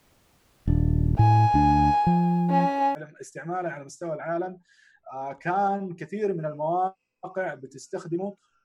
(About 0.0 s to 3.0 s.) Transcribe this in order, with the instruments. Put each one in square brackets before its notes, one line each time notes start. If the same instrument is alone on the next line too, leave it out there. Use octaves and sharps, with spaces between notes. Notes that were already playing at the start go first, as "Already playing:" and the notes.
[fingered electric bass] D#1 D4
[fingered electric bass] A2 [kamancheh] G#5
[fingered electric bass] D2 D4
F3
[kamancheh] C#4 G#5